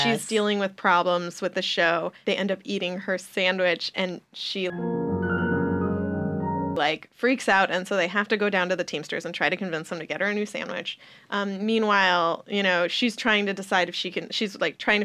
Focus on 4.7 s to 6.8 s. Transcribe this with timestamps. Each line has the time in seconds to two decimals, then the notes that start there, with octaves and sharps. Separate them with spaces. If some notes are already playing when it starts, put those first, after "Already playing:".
Already playing: F3 G#6
4.78 A#3
4.93 C#3
5.07 F#2
5.22 F3 F#6
5.30 F6
5.37 A#3 F#6
5.51 C#3
5.66 F#2
5.81 G#3 D#6
5.95 C#4
6.10 D#3
6.25 F#2
6.40 G#3 A#5
6.55 C#4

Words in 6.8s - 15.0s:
like freaks out and so they have to go down to the teamsters and try to convince them to get her a new sandwich um, meanwhile you know she's trying to decide if she can she's like trying to